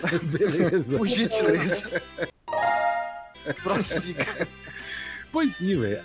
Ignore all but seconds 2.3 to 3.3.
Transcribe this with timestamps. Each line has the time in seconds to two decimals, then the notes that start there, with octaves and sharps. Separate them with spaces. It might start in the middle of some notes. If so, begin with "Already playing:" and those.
2.48 A#5
2.53 D#5
2.58 G#5
2.62 F5